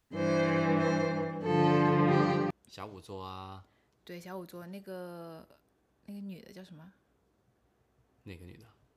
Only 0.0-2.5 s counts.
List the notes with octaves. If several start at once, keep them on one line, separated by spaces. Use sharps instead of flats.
G2 E3 C5
C5
G2 D3 F3 A4
G4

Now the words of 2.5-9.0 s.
小五座啊，对，小五座那个那个女的叫什么？哪个女的，